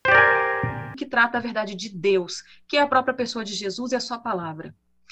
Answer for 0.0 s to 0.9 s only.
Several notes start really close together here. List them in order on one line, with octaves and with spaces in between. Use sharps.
C5 G4 D5 A#4 G#5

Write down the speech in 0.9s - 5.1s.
que trata a verdade de Deus, que é a própria pessoa de Jesus e a sua palavra.